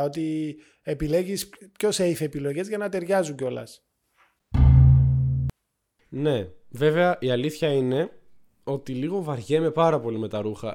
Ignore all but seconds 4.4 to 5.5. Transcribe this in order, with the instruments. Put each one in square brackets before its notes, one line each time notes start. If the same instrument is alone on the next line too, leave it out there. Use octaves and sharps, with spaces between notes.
[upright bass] D2 C3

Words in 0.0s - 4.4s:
Ότι επιλέγεις πιο safe επιλογές για να ταιριάζουν κιόλας.